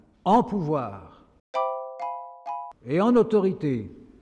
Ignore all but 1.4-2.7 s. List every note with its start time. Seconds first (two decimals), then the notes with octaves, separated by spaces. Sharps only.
1.54 C5 E5 G5 B5 D6
2.00 F5 G#5 B5
2.46 F5 G#5 B5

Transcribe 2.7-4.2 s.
et en autorité